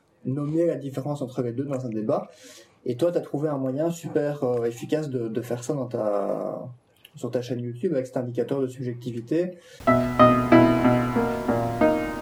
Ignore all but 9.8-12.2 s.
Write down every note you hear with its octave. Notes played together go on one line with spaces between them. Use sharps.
B2 E5
B2 D#5
B2 E4
B2
A#3
A#2
A#3 D#4